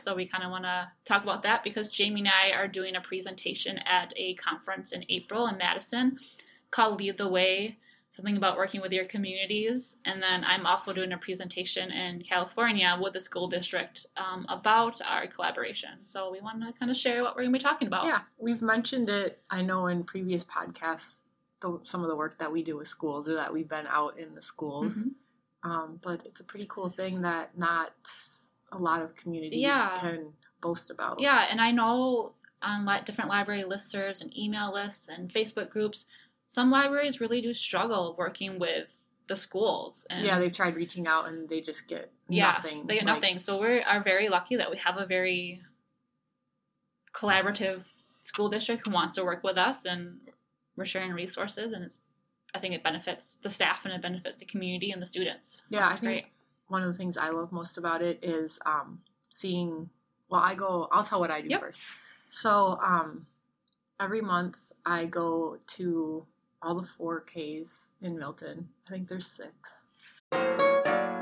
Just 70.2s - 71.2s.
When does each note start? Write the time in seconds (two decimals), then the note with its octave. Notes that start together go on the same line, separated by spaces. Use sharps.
70.32 A2 F#3 A#3 C5
70.59 C#5
70.85 A2 F#3 A#3 D5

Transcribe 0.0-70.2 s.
So, we kind of want to talk about that because Jamie and I are doing a presentation at a conference in April in Madison called Lead the Way something about working with your communities. And then I'm also doing a presentation in California with the school district um, about our collaboration. So we want to kind of share what we're going to be talking about. Yeah, we've mentioned it, I know, in previous podcasts, the, some of the work that we do with schools or that we've been out in the schools. Mhm. Um, but it's a pretty cool thing that not a lot of communities Yeah. can boast about. Yeah, and I know on li- different library listservs and email lists and Facebook groups, some libraries really do struggle working with the schools. And Yeah, they've tried reaching out and they just get yeah, nothing. They get Like, nothing. So we are very lucky that we have a very collaborative school district who wants to work with us, and we're sharing resources, and it's. I think it benefits the staff and it benefits the community and the students. Yeah, I think great. one of the things I love most about it is um, seeing. Well, I go. I'll tell what I do Yep. first. So um, every month I go to all the four Ks in Milton. I think there's six,